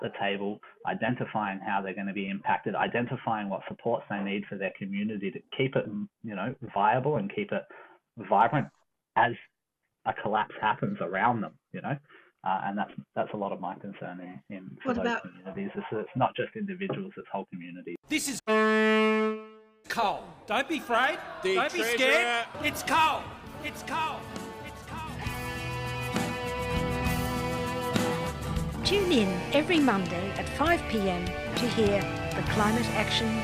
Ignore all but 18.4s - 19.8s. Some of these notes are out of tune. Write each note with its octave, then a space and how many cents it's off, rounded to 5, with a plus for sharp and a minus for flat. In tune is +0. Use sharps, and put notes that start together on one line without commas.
A3 -20